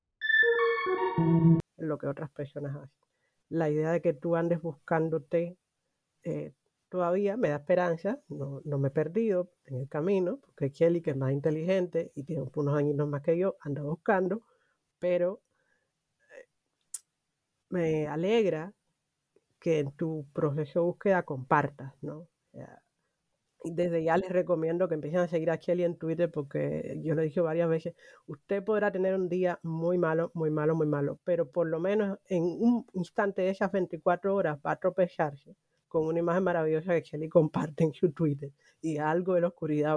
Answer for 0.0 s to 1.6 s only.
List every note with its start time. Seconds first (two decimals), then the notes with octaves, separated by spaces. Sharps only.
0.21 A6
0.43 A#4
0.59 C#6
0.86 F#4
0.98 A#5
1.18 E3
1.44 E3